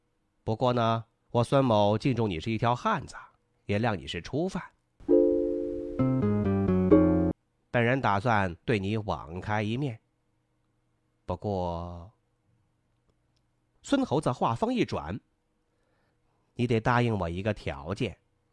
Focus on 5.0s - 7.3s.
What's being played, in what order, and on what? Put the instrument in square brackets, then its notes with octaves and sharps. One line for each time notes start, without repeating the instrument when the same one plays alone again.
[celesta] D4 F4 A4 C5
[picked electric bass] C3 C4
G#2 G#3
G2 G3
F#2 F#3
[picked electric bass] F2 F3 [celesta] D#4 G#4 C#5